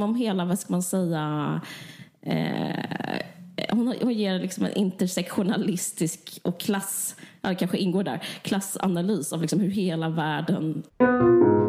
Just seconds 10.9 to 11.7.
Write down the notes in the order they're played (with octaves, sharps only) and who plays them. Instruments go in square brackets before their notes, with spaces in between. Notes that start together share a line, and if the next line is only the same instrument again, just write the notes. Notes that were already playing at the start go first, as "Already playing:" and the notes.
[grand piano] B3
[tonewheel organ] B2 [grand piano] F4
[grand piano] G#2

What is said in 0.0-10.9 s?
om hela, vad ska man säga, eh, hon, hon ger liksom en intersektionalistisk och klass, ja, kanske ingår där, klassanalys av liksom hur hela världen